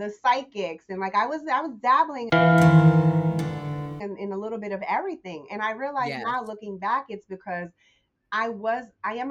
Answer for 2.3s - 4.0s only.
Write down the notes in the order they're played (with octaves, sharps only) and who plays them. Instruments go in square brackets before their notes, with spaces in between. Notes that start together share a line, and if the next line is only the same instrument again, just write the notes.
[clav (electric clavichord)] E3 F5
[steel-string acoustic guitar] G#2 D#3
D3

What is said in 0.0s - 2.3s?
the psychics and like I was I was dabbling